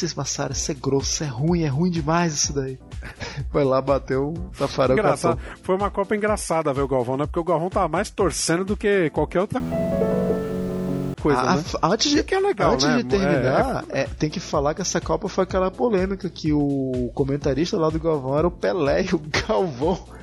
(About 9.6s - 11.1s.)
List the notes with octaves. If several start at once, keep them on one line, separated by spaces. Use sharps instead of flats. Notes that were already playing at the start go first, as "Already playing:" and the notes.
Already playing: E2
F#1 E5
F#1 C#5
A4
F#1 B4
C#3 A4
F#2
F#2
C#3